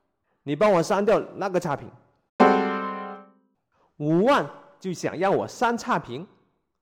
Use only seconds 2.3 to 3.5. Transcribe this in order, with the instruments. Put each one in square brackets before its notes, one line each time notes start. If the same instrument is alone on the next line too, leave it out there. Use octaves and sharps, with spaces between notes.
[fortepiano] G3 G#3 C4 F#4 A4